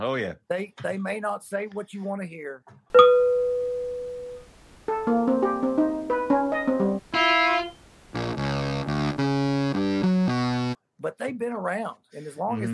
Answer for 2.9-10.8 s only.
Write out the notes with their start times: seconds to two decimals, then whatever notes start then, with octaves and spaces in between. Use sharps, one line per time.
2.95 B4 D#6
4.88 A4
5.07 A#3
5.28 C4
5.43 G4
5.63 C4
5.78 D#4
6.10 B4
6.30 C#4
6.52 D#5
6.67 C4
6.80 G3
7.14 E4 F4
8.14 A#1
8.37 C#2
8.87 D2
9.18 C#3
9.74 G2
10.03 F#3
10.27 B2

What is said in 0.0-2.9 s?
Oh yeah. They they may not say what you want to hear,